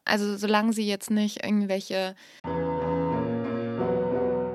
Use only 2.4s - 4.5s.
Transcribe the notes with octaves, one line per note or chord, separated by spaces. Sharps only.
E2 C#3 E3
E2 C#3 E3
A#2 A#3 C#4
A#2 A#3 C#4
E2 B2 F#3 B3 F#4
E2 B2 F#3 B3 F#4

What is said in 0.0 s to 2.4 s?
Also solange sie jetzt nicht irgendwelche